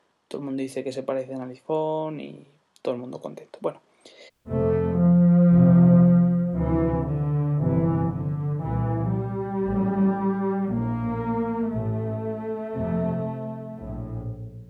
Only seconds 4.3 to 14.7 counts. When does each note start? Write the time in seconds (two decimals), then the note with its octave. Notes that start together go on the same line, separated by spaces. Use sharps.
4.48 F1 F2 C3 A3
4.99 F3
5.51 F1 F2 C3
6.54 D2 C3 E3
7.05 D3
7.58 G1 F2 C3 E3
8.09 D3
8.61 C2 A#2 E3
9.12 G3
9.64 A1 A2
10.67 A#1 A2 A#3
11.71 A1 A2 A3
12.73 F1 F2 C3
13.78 A#1 A2